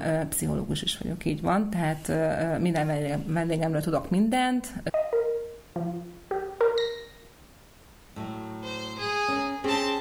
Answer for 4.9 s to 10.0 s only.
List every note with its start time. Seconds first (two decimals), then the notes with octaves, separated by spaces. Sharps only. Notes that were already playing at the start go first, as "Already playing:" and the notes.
4.94 D#5
5.13 A#4
5.76 F3
6.31 G4
6.61 A#4
6.78 A#6
8.16 A2 F#3
8.64 C5
8.98 G#4
9.28 C#4 A#4
9.64 C4 C#4 G4 G#4 A5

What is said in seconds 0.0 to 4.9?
pszichológus is vagyok, így van, tehát minden vendégemről tudok mindent,